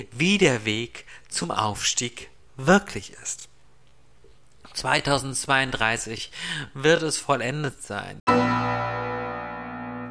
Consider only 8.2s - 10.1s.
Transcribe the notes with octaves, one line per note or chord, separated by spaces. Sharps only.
A#1 B3 B5 E6 E7